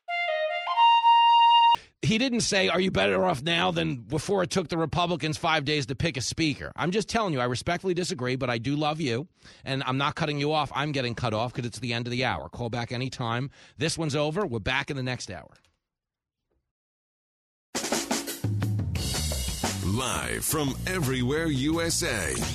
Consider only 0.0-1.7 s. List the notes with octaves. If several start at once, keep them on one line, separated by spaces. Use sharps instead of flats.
F5
D#5
F5
C6
A#5
A#5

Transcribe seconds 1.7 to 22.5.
He didn't say, are you better off now than before it took the Republicans five days to pick a speaker? I'm just telling you, I respectfully disagree, but I do love you, and I'm not cutting you off. I'm getting cut off because it's the end of the hour. Call back anytime. This one's over. We're back in the next hour. Live from everywhere USA,